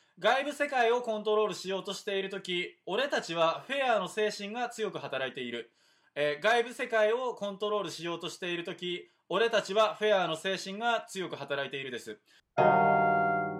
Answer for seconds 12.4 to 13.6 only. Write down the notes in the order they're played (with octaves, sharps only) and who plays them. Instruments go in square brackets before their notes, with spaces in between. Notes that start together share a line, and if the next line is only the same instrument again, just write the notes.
[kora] G2 D#3 F#3 [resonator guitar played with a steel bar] D#5 [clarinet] F5